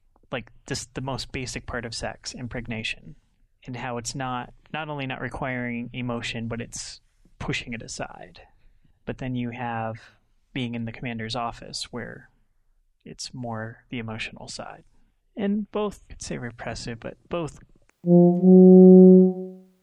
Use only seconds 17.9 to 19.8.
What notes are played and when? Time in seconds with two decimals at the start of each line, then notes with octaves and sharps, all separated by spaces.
18.06 F3
18.39 F#3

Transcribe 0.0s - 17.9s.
like just the most basic part of sex, impregnation. and how it's not not only not requiring emotion, but it's pushing it aside. But then you have being in the commander's office where it's more the emotional side. And both I'd say repressive, but both